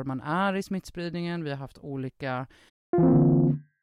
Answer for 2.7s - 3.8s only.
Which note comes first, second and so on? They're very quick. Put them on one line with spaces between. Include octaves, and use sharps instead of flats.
F4 E3 C4 A#3 D3